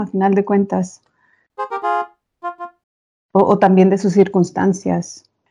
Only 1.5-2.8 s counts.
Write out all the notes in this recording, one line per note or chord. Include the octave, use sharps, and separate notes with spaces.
G#4 C5
G4 A#4
F4 G#4
F4
F4